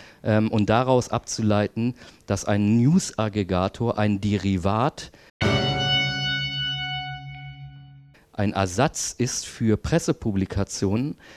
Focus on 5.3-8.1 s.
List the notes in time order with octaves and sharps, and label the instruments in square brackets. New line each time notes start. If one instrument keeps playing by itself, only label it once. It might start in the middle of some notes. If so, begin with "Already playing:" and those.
[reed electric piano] C2 C#3 [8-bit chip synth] F#2 A2 G3 [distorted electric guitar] F#5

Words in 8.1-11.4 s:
ein Ersatz ist für Pressepublikationen,